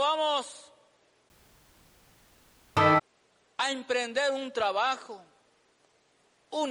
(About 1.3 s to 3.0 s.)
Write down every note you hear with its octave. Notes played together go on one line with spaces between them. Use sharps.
D#3 E4 A4 D5 D#6 E6 B6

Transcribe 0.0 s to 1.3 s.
vamos